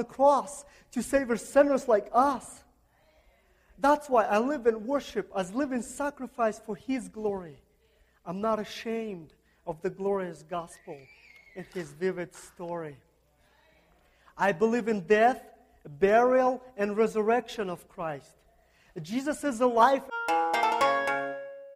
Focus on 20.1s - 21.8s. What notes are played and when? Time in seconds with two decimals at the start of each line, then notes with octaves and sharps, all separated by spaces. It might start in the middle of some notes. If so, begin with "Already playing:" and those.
Already playing: A#4
20.28 E3
20.54 A#3 G4
20.63 A4
20.72 A#4
20.81 C#3 C#5
21.07 C#3